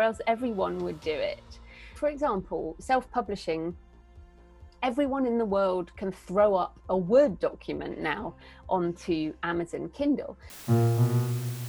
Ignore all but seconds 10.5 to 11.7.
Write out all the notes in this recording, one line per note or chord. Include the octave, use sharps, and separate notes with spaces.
A#2
B2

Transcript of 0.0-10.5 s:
else everyone would do it for example, self publishing, everyone in the world can throw up a Word document now onto Amazon Kindle.